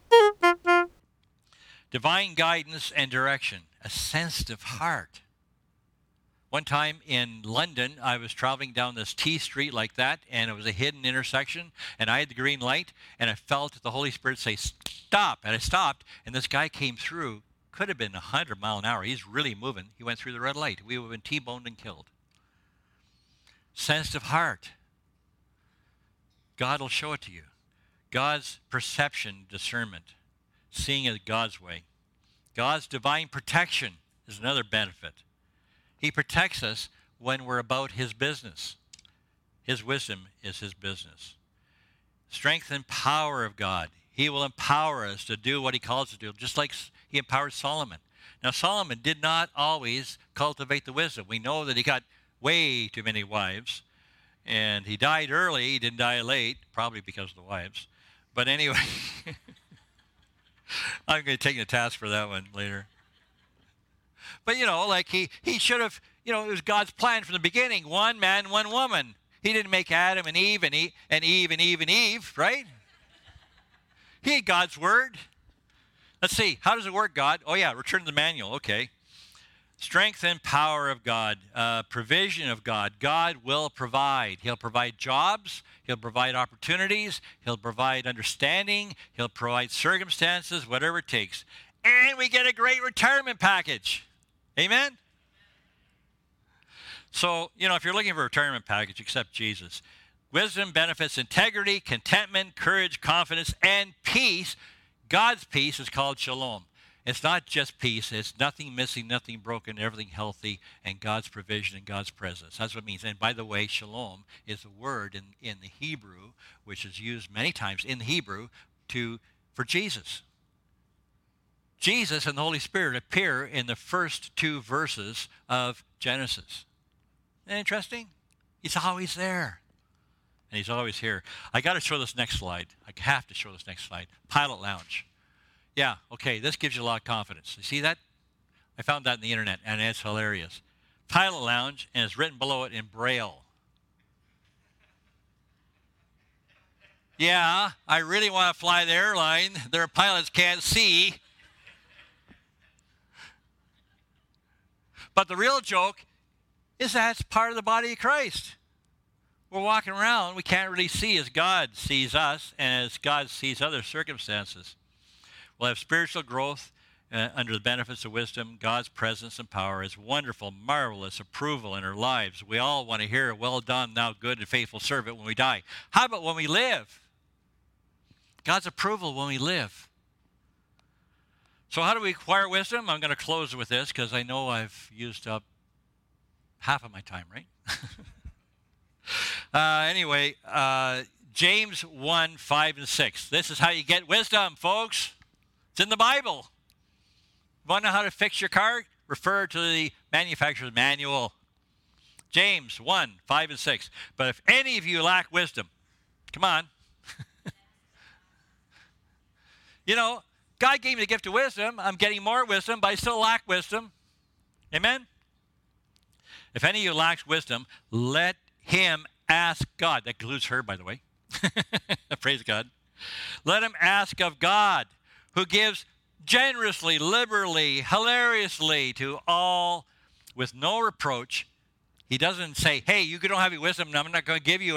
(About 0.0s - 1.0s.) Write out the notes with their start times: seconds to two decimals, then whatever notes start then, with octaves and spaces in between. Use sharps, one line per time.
0.12 A#4
0.21 G#4
0.43 F4
0.67 F4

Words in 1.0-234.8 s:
Divine guidance and direction, a sensitive heart. One time in London, I was traveling down this T street like that, and it was a hidden intersection, and I had the green light, and I felt the Holy Spirit say, Stop. And I stopped, and this guy came through. Could have been 100 mile an hour. He's really moving. He went through the red light. We would have been T boned and killed. Sensitive heart. God will show it to you. God's perception, discernment, seeing it God's way. God's divine protection is another benefit. He protects us when we're about His business. His wisdom is His business. Strength and power of God. He will empower us to do what He calls us to do, just like He empowered Solomon. Now, Solomon did not always cultivate the wisdom. We know that he got way too many wives, and he died early. He didn't die late, probably because of the wives. But anyway, I'm going to take the task for that one later. But you know, like he he should have, you know, it was God's plan from the beginning: one man, one woman. He didn't make Adam and Eve and Eve and Eve and Eve and Eve, right? He had God's word. Let's see, how does it work, God? Oh yeah, return to the manual. Okay. Strength and power of God, uh, provision of God. God will provide. He'll provide jobs. He'll provide opportunities. He'll provide understanding. He'll provide circumstances, whatever it takes. And we get a great retirement package. Amen? So, you know, if you're looking for a retirement package, accept Jesus. Wisdom benefits integrity, contentment, courage, confidence, and peace. God's peace is called shalom. It's not just peace, it's nothing missing, nothing broken, everything healthy, and God's provision and God's presence. That's what it means. And by the way, shalom is a word in, in the Hebrew, which is used many times in the Hebrew to for Jesus. Jesus and the Holy Spirit appear in the first two verses of Genesis. Isn't interesting? He's always there. And he's always here. I got to show this next slide. I have to show this next slide. Pilot Lounge. Yeah, okay, this gives you a lot of confidence. You see that? I found that on the internet, and it's hilarious. Pilot Lounge, and it's written below it in Braille. Yeah, I really want to fly the airline. Their pilots can't see. But the real joke is that it's part of the body of Christ. We're walking around, we can't really see as God sees us and as God sees other circumstances. We'll have spiritual growth uh, under the benefits of wisdom. God's presence and power is wonderful, marvelous approval in our lives. We all want to hear, Well done, thou good and faithful servant, when we die. How about when we live? God's approval when we live. So, how do we acquire wisdom? I'm going to close with this because I know I've used up half of my time, right? uh, anyway, uh, James 1 5 and 6. This is how you get wisdom, folks. It's in the Bible. Want to know how to fix your car? Refer to the manufacturer's manual. James 1 5 and 6. But if any of you lack wisdom, come on. you know, God gave me the gift of wisdom. I'm getting more wisdom, but I still lack wisdom. Amen? If any of you lacks wisdom, let him ask God. That includes her, by the way. Praise God. Let him ask of God, who gives generously, liberally, hilariously to all with no reproach. He doesn't say, hey, you don't have any wisdom, I'm not going to give you